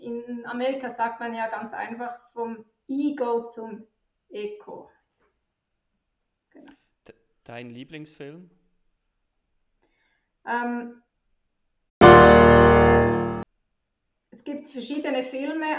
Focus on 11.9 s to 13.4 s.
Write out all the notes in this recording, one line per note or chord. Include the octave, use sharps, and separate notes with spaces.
D#1 F4 D5 F#5 C6